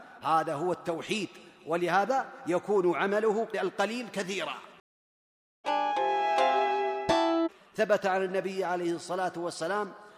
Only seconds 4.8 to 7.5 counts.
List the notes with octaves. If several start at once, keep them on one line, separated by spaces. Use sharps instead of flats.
G3 D4 G#5
F3 G4 E5
F3 C4 F5
G3 E4 F#4 G4 E5 A5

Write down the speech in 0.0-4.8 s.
هذا هو التوحيد ولهذا يكون عمله القليل كثيرا.